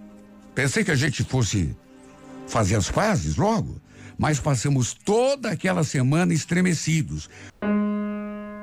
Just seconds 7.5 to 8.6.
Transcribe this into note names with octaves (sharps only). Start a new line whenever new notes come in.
G#3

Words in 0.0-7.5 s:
Pensei que a gente fosse fazer as pazes logo, mas passamos toda aquela semana estremecidos,